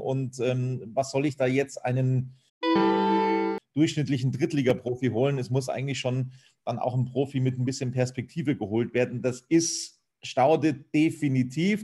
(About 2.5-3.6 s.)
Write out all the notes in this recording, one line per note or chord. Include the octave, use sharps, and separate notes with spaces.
E4 B4
G3 A4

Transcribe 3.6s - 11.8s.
durchschnittlichen Drittliga-Profi holen? Es muss eigentlich schon dann auch ein Profi mit ein bisschen Perspektive geholt werden. Das ist Staude definitiv.